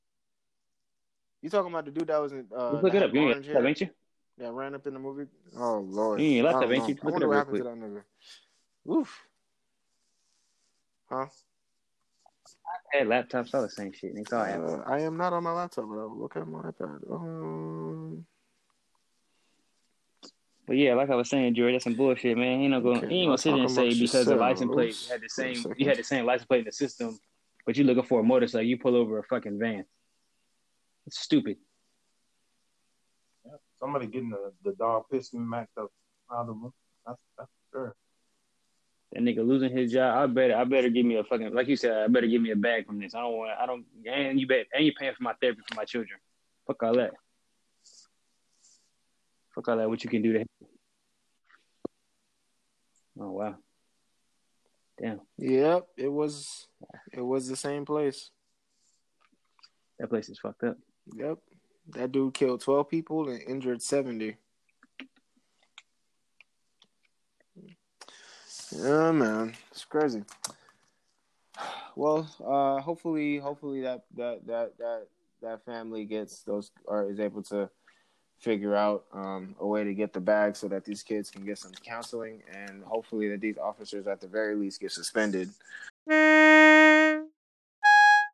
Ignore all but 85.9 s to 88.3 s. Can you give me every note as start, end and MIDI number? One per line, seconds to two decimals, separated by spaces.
86.09 87.22 63
87.85 88.21 80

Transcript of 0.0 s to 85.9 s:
You talking about the dude that was in? Uh, look it up. You ain't orange ain't you? that ran up in the movie. Oh lord, You ain't I laptop, don't ain't know. you? I Look it wonder up what real happened to that nigga. Oof. Huh? I had laptops, all the same shit. It's all Apple. Uh, I am not on my laptop, but I'll look at my iPad. Um, But yeah, like I was saying, George, that's some bullshit, man. He ain't gonna Okay, he ain't gonna sit there and say because the license plate yourselves had the same you had the same license plate in the system, but you're looking for a motorcycle, you pull over a fucking van. It's stupid. Yeah, Somebody getting the, the dog pissed me maxed up out of them. That's that's for sure. That nigga losing his job. I better I better give me a fucking like you said, I better give me a bag from this. I don't want I don't and you bet and you paying for my therapy for my children. Fuck all that. Fuck all that what you can do to him. Oh wow. Damn. yep, it was. It was the same place. That place is fucked up. Yep, that dude killed twelve people and injured seventy. Yeah, man, it's crazy. Well, uh, hopefully, hopefully that that that that that family gets those or is able to figure out um, a way to get the bag so that these kids can get some counseling, and hopefully that these officers at the very least get suspended,